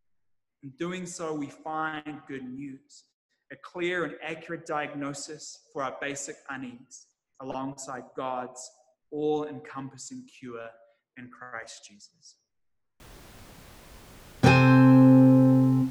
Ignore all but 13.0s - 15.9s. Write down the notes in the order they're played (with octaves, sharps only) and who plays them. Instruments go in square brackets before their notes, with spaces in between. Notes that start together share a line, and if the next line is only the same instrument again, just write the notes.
[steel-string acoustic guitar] C3 C4 A4 B4 C5 G#5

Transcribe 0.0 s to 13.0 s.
In doing so, we find good news, a clear and accurate diagnosis for our basic unease, alongside God's all encompassing cure in Christ Jesus.